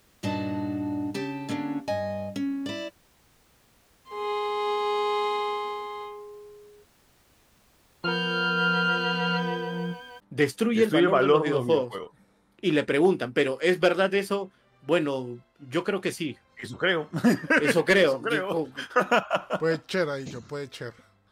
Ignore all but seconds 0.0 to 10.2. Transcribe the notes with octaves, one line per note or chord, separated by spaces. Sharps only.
G2 A#2 D4 D#4 F#4 A5
C#3 G4 A5
D3 A#3 C#4 D4
G2 D#5 G#5
C#4
E4 D5
G#4 C6
F3 B3 A#4 F6 G6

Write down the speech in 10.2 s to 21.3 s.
Destruye, Destruye el valor, de los videojuegos. videojuegos. Y le preguntan, ¿pero es verdad eso? Bueno, yo creo que sí. Eso creo. Eso creo. Eso creo. Dijo, Puede cher, ha dicho, puede cher.